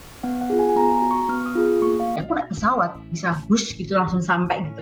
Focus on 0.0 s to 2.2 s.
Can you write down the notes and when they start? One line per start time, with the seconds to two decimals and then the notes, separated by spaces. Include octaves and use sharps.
0.23 B3 F#5
0.41 F#5
0.50 F4 G#4
0.59 G#5
0.69 G#5
0.76 B3 A#5
0.94 A#5
1.02 F#4
1.11 C#6
1.29 B3 F6
1.46 D#6
1.55 F4 G#4
1.82 A#3 C#6
2.00 F5